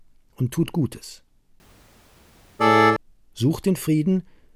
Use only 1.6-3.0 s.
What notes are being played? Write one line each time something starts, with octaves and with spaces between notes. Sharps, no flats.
A2 G#4 A4 D5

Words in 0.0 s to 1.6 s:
und tut Gutes.